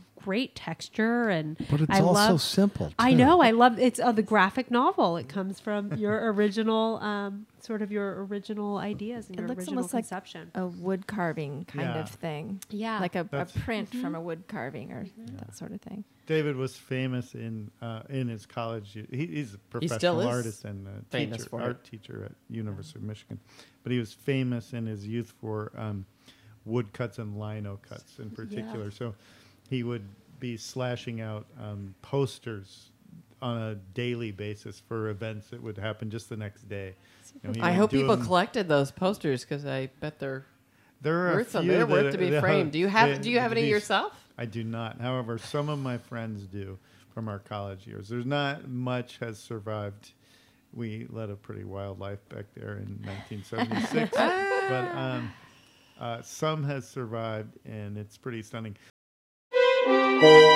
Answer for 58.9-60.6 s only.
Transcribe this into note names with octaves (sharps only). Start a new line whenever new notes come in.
B4 C5
C4 G4
D#3 G5 B5